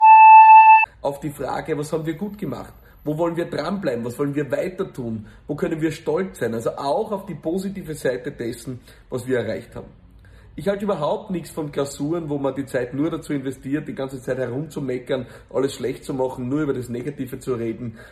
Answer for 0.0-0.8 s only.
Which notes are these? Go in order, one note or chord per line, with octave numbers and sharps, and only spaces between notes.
A5